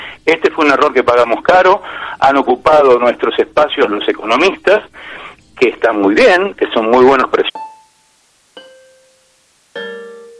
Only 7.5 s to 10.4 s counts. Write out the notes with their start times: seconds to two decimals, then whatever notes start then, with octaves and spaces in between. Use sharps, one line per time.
7.55 A5
8.57 C5 F#7
9.76 G3 A3 A#4 C#5 A6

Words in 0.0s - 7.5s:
Este fue un error que pagamos caro, han ocupado nuestros espacios los economistas, que están muy bien, que son muy buenos